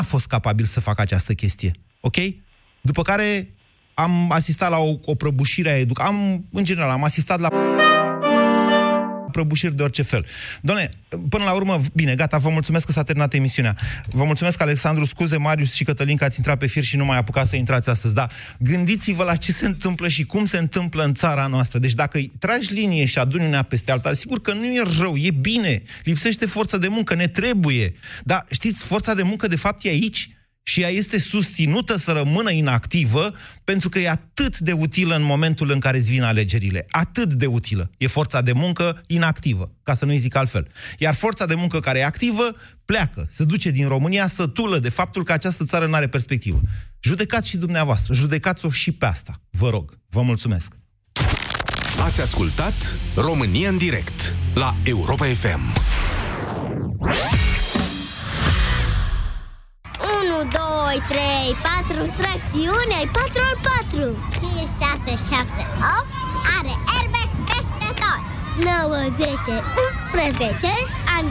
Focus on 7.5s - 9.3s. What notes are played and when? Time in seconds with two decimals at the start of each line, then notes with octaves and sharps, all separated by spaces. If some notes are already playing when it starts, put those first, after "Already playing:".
Already playing: E3 G3 C4
7.78 D#5
8.22 G3 A#3 D4 D5
8.67 D5